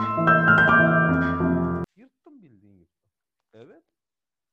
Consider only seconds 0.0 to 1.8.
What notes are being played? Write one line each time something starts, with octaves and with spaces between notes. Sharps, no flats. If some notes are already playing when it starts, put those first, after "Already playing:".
Already playing: A2 C6 E6
E3
E6 G6
A2 F6
G6
D6 F6
E3
F2
C3 F3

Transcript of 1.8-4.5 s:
Yırttım bildiğin yırttım. Evet.